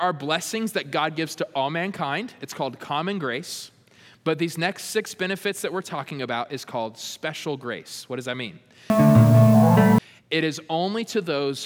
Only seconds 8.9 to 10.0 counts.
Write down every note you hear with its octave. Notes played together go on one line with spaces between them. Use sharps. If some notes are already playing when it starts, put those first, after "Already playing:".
Already playing: A3
D3
A#2
A3
D3
E3
F3
G3 A3